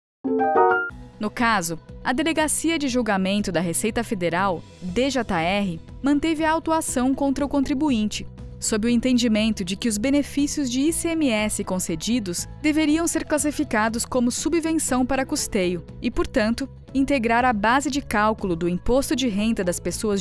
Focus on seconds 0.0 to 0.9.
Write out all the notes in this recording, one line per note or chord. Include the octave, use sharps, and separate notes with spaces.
C4 A4
D#5 G5
F#4 A#4 F#5 A#5 D#6
F6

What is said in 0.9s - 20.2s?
No caso, a Delegacia de Julgamento da Receita Federal, DJR, manteve a autuação contra o contribuinte, sob o entendimento de que os benefícios de ICMS concedidos deveriam ser classificados como subvenção para custeio e, portanto, integrar a base de cálculo do Imposto de Renda das Pessoas